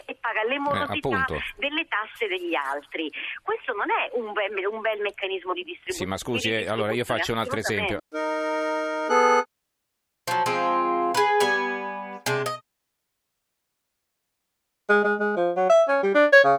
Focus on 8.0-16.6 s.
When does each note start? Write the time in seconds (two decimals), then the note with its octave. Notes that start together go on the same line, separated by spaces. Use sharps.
8.14 D#4 A#4
9.09 B3 G#4 A4 F#6
10.28 F3 F#3
10.46 F3 G#3 C4 F4
11.14 G#4 B4
11.40 G3 B3 G#5
12.26 C3 G#3 D4
12.46 D#5
14.90 G#3
15.04 G#3
15.20 G#3
15.37 F3
15.57 F#3
15.70 E5
15.88 C#4
16.03 G3
16.15 D4
16.33 C#5
16.44 C#3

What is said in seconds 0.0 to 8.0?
e paga le morosità eh, delle tasse degli altri. Questo non è un bel, un bel meccanismo di distribuzione. Sì, ma scusi, eh, allora io faccio un altro esempio.